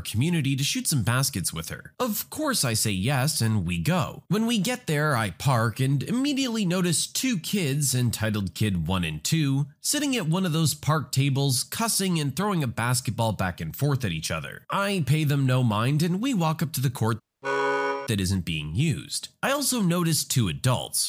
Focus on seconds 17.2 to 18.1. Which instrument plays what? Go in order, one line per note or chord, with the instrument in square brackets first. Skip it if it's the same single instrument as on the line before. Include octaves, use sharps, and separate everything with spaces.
[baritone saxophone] C#3 [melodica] B4 C#6